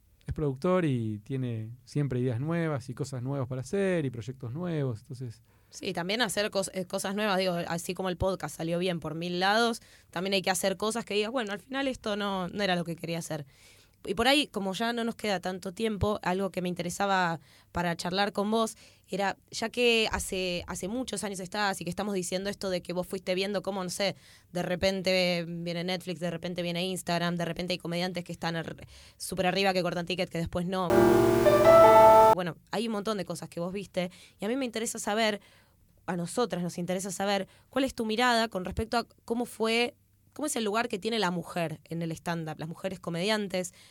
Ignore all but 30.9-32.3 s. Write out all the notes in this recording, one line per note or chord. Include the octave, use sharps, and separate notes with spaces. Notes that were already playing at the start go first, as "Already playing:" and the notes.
Already playing: C2 A#2 G3 D5
D5
E5
A4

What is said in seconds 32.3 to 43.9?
Bueno, hay un montón de cosas que vos viste y a mí me interesa saber a nosotras nos interesa saber cuál es tu mirada con respecto a cómo fue, cómo es el lugar que tiene la mujer en el stand-up, las mujeres comediantes,